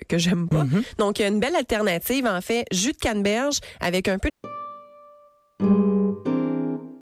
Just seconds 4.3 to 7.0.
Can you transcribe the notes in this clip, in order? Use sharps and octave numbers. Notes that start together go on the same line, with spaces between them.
D5
G2 G3 G#3
E3 C4 D4 G#4 A#4